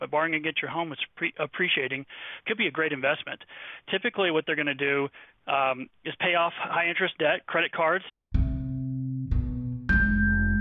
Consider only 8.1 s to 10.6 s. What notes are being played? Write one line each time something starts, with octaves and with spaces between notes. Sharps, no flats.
C3
B2
F1 G#3 G6